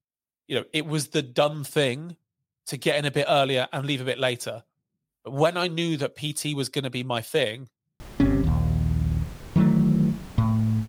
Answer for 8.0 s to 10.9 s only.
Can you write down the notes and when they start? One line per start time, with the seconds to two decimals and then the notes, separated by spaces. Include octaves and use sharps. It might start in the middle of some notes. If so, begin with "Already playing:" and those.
8.20 G1 C3 C#4
8.44 A#1 D#2
9.56 D#3 E3 F#3 A3
10.38 A2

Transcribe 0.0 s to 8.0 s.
You know, it was the done thing to get in a bit earlier and leave a bit later. But when I knew that PT was going to be my thing,